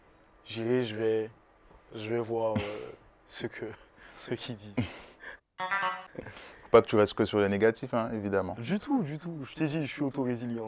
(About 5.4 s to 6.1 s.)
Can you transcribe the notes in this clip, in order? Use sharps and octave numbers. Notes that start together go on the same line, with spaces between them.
F#3
G3
F#3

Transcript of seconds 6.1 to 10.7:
pas que tu restes que sur les négatifs, hein, évidemment. Du tout, du tout. Je t'ai dit, je suis auto-résilient.